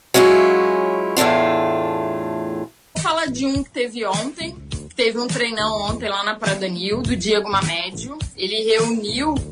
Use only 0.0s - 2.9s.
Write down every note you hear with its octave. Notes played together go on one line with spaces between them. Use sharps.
F#3 G#3 C#4 E4 F4
E2 A2 A3 D4 F4